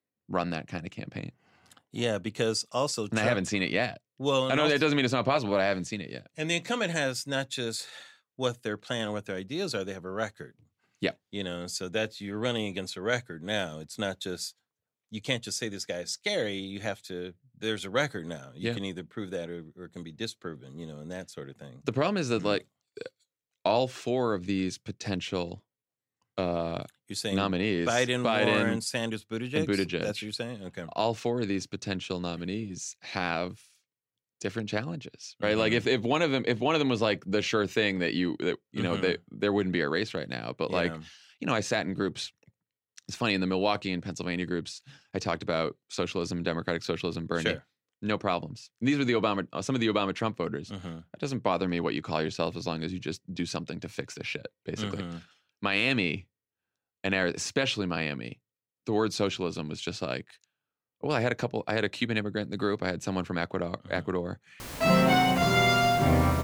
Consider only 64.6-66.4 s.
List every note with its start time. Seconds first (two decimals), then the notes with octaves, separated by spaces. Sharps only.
64.81 C3 D#3 F#3 A3 C4 E5
65.09 F#5
65.38 E2 B2 G3 F5
65.95 E2 C3 D#3 G3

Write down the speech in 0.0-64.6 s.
run that kind of campaign. Yeah, because also And I haven't seen it yet. Well, I know also- that doesn't mean it's not possible, but I haven't seen it yet. And the incumbent has not just what their plan, or what their ideas are, they have a record. Yeah. You know, so that's you're running against a record now. It's not just you can't just say this guy is scary. You have to there's a record now. You Yeah. can either prove that or, or it can be disproven, you know, and that sort of thing. The problem is that Mm-hmm. like all four of these potential uh, You're saying nominees, Biden, Warren, Sanders, Buttigieg? Buttigieg. That's what you're saying? Okay. all four of these potential nominees have different challenges, right? Mhm. Like if, if one of them if one of them was like the sure thing that you that you know Mhm. that there wouldn't be a race right now, but like you know I sat in groups. It's funny in the Milwaukee and Pennsylvania groups. I talked about socialism, democratic socialism, Bernie. Sure. No problems. And these were the Obama, uh, some of the Obama Trump voters. Mhm. It doesn't bother me what you call yourself as long as you just do something to fix this shit. Basically, Mhm. Miami and especially Miami, the word socialism was just like, well, I had a couple, I had a Cuban immigrant in the group, I had someone from Ecuador, Mhm. Ecuador,